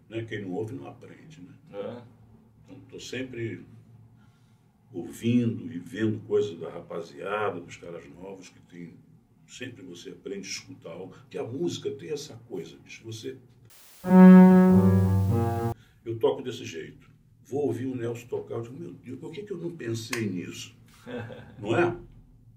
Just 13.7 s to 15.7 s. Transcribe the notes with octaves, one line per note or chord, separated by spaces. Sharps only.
F#3
G2
A#2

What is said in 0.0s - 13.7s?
Né? Quem não ouve não aprende. Né? É. Então, estou sempre ouvindo e vendo coisas da rapaziada, dos caras novos que tem. Sempre você aprende a escutar. algo. Que a música tem essa coisa, bicho. Você,